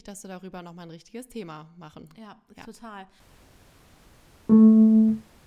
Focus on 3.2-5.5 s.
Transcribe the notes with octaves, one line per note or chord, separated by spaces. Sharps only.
A3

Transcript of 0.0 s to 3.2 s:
dass wir darüber nochmal ein richtiges Thema machen. Ja, Ja. total.